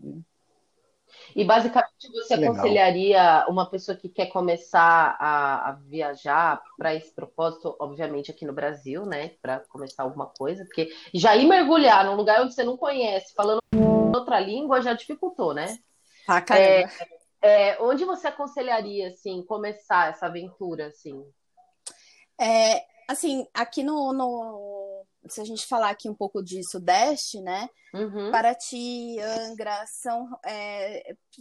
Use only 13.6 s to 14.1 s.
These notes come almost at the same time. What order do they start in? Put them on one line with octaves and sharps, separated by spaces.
A3 G3 E3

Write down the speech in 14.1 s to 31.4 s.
outra língua, já dificultou, né? Ah, caramba. É, é, onde você aconselharia, assim, começar essa aventura, assim? É, assim, aqui no, no, se a gente falar aqui um pouco de Sudeste, né? Uhum. Paraty, Angra, são é,